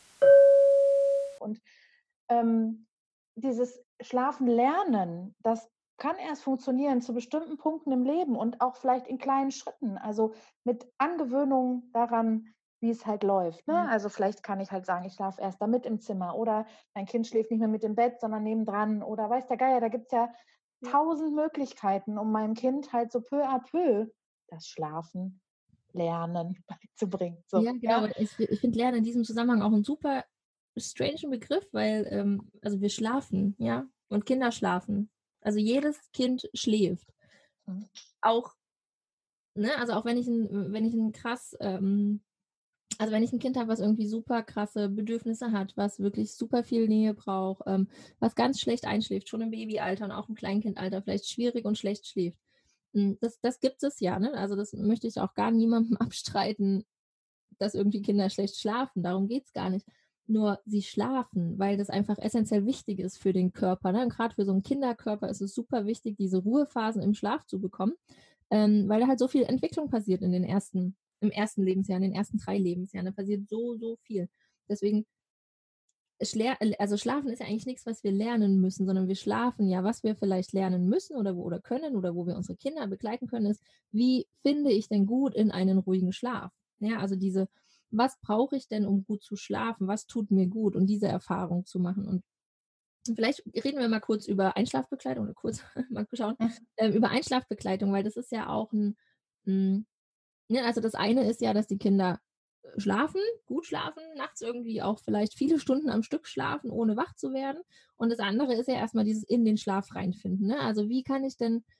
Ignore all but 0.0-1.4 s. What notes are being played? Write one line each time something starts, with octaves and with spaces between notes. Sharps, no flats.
C#5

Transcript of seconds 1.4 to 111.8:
Und ähm, dieses Schlafen lernen, das kann erst funktionieren zu bestimmten Punkten im Leben und auch vielleicht in kleinen Schritten, also mit Angewöhnung daran, wie es halt läuft. Ne? Also vielleicht kann ich halt sagen, ich schlafe erst da mit im Zimmer oder mein Kind schläft nicht mehr mit im Bett, sondern nebendran oder weiß der Geier, da gibt's ja tausend Möglichkeiten, um meinem Kind halt so peu à peu das Schlafen, Lernen beizubringen. So, ja, genau. Ja. Ich, ich finde Lernen in diesem Zusammenhang auch ein super strange Begriff, weil ähm, also wir schlafen, ja. Und Kinder schlafen. Also jedes Kind schläft. Mhm. Auch, ne, also auch wenn ich ein, wenn ich ein krass, ähm, also wenn ich ein Kind habe, was irgendwie super krasse Bedürfnisse hat, was wirklich super viel Nähe braucht, ähm, was ganz schlecht einschläft, schon im Babyalter und auch im Kleinkindalter vielleicht schwierig und schlecht schläft. Hm, das, das gibt es ja, ne? Also das möchte ich auch gar niemandem abstreiten, dass irgendwie Kinder schlecht schlafen. Darum geht's gar nicht. Nur sie schlafen, weil das einfach essentiell wichtig ist für den Körper. Ne? Und gerade für so einen Kinderkörper ist es super wichtig, diese Ruhephasen im Schlaf zu bekommen, ähm, weil da halt so viel Entwicklung passiert in den ersten, im ersten Lebensjahr, in den ersten drei Lebensjahren. Da passiert so, so viel. Deswegen, also Schlafen ist ja eigentlich nichts, was wir lernen müssen, sondern wir schlafen ja, was wir vielleicht lernen müssen oder wo oder können oder wo wir unsere Kinder begleiten können, ist, wie finde ich denn gut in einen ruhigen Schlaf? Ja, also diese, was brauche ich denn, um gut zu schlafen? Was tut mir gut? Und diese Erfahrung zu machen. Und vielleicht reden wir mal kurz über Einschlafbekleidung oder kurz mal schauen, äh, über Einschlafbekleidung, weil das ist ja auch ein, ein ja, also das eine ist ja, dass die Kinder schlafen, gut schlafen, nachts irgendwie auch vielleicht viele Stunden am Stück schlafen, ohne wach zu werden. Und das andere ist ja erstmal dieses in den Schlaf reinfinden. Ne? Also wie kann ich denn